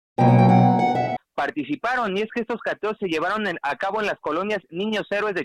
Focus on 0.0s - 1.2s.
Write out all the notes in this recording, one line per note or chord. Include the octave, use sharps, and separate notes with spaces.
B2 F#3 A#3 G5
F#5
G5
F#5
F#5
E5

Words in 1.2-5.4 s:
participaron. Y es que estos cateos se llevaron a cabo en las colonias Niños Héroes de